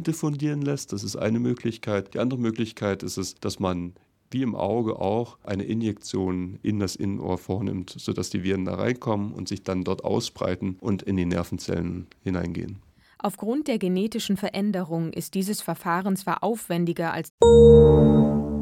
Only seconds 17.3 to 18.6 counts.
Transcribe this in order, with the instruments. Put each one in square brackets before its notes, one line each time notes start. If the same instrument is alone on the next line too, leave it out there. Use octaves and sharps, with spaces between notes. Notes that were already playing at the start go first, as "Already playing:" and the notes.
[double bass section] D2 [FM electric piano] A#4